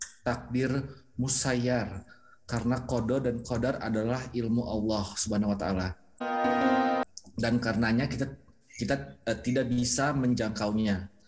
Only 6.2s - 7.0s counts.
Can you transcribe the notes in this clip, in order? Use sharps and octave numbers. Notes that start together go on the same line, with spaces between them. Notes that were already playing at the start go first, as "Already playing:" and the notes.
Already playing: B3 F4 A#4 D#5 G5
B3
C4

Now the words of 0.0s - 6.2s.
takdir musayyar? Karena kodo dan kodar adalah ilmu Allah subhanahu wa ta'ala.